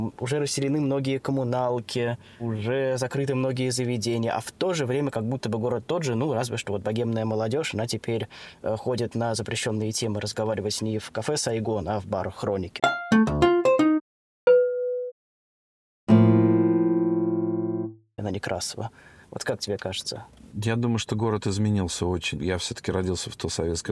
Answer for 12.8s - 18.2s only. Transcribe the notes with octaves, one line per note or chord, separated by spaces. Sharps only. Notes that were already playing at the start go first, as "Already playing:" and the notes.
F5
A3
D2
F4
C5
D#4
B4
A2 F3 A#3